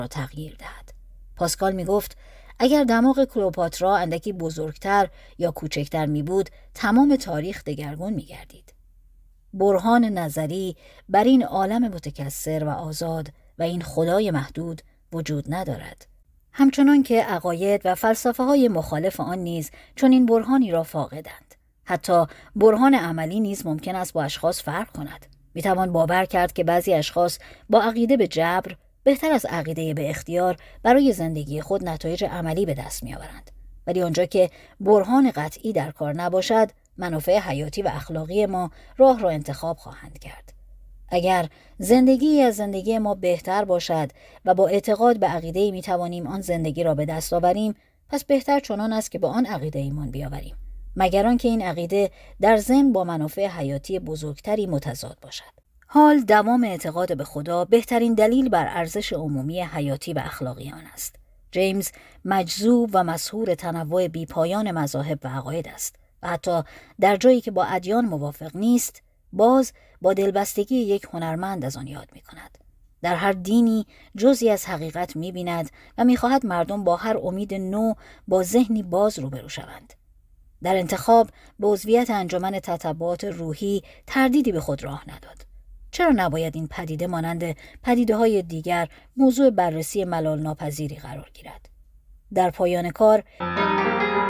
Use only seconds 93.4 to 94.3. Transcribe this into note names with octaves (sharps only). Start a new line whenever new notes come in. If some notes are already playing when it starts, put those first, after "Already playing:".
Already playing: F2
G3 D#4
G4
A#3
G#4
G3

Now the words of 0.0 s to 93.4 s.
را تغییر دهد. پاسکال می گفت اگر دماغ کلوپاترا اندکی بزرگتر یا کوچکتر می بود تمام تاریخ دگرگون می گردید. برهان نظری بر این عالم متکثر و آزاد و این خدای محدود وجود ندارد. همچنان که عقاید و فلسفه های مخالف آن نیز چون این برهانی را فاقدند. حتی برهان عملی نیز ممکن است با اشخاص فرق کند. می توان باور کرد که بعضی اشخاص با عقیده به جبر بهتر از عقیده به اختیار برای زندگی خود نتایج عملی به دست میآورند. ولی آنجا که برهان قطعی در کار نباشد منافع حیاتی و اخلاقی ما راه را انتخاب خواهند کرد. اگر زندگی از زندگی ما بهتر باشد و با اعتقاد به عقیده می توانیم آن زندگی را به دست آوریم پس بهتر چنان است که با آن عقیده ایمان بیاوریم. مگر آنکه این عقیده در ضمن با منافع حیاتی بزرگتری متضاد باشد حال دوام اعتقاد به خدا بهترین دلیل بر ارزش عمومی حیاتی و اخلاقی آن است. جیمز مجذوب و مسهور تنوع بیپایان مذاهب و عقاید است و حتی در جایی که با ادیان موافق نیست باز با دلبستگی یک هنرمند از آن یاد می کند. در هر دینی جزی از حقیقت می بیند و می خواهد مردم با هر امید نو با ذهنی باز روبرو شوند. در انتخاب به عضویت انجمن تطبعات روحی تردیدی به خود راه نداد. چرا نباید این پدیده مانند پدیده های دیگر موضوع بررسی ملال ناپذیری قرار گیرد؟ در پایان کار